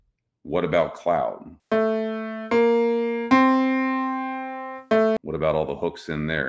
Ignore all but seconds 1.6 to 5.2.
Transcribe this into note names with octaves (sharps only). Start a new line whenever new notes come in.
A3
A#3
C4
A3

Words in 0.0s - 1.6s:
What about cloud?